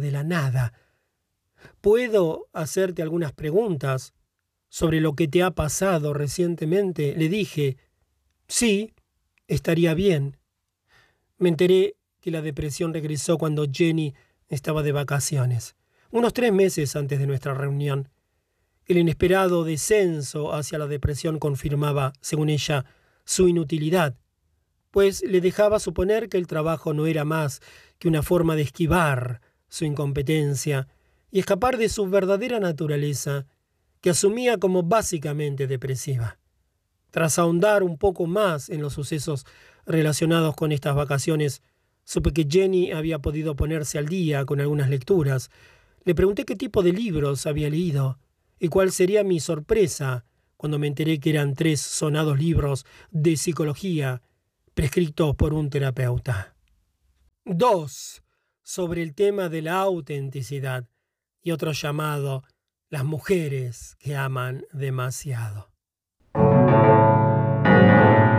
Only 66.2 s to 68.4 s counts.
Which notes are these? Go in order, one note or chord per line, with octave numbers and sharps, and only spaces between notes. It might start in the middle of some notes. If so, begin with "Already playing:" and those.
D2 A2 C#3 F#3 A3
B2
A2
A2
G#2 B2 F#3 A#3 D4
G#2
A2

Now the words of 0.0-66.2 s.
de la nada. ¿Puedo hacerte algunas preguntas sobre lo que te ha pasado recientemente? Le dije, sí, estaría bien. Me enteré que la depresión regresó cuando Jenny estaba de vacaciones, unos tres meses antes de nuestra reunión. El inesperado descenso hacia la depresión confirmaba, según ella, su inutilidad, pues le dejaba suponer que el trabajo no era más que una forma de esquivar su incompetencia y escapar de su verdadera naturaleza, que asumía como básicamente depresiva. Tras ahondar un poco más en los sucesos relacionados con estas vacaciones, supe que Jenny había podido ponerse al día con algunas lecturas. Le pregunté qué tipo de libros había leído y cuál sería mi sorpresa cuando me enteré que eran tres sonados libros de psicología prescritos por un terapeuta. Dos, sobre el tema de la autenticidad y otro llamado Las mujeres que aman demasiado.